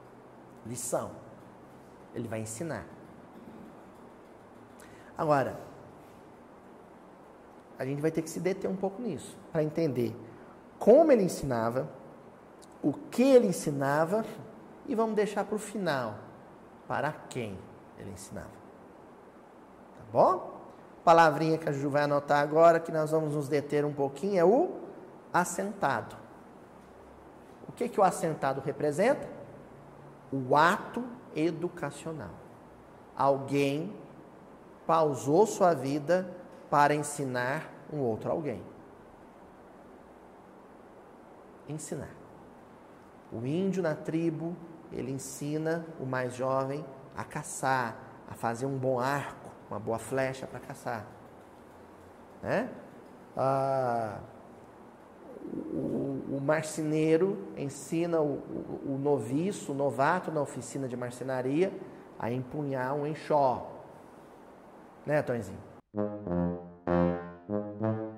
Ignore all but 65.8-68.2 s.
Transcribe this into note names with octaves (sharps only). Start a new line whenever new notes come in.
G#2
F2
F2
G#2
A2